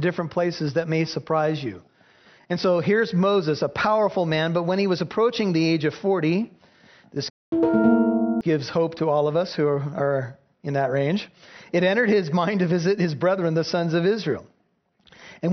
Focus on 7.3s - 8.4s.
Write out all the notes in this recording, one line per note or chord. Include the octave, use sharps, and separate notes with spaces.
E4
A#4
A3
A#3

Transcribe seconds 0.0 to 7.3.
different places that may surprise you. And so here's Moses, a powerful man, but when he was approaching the age of 40, this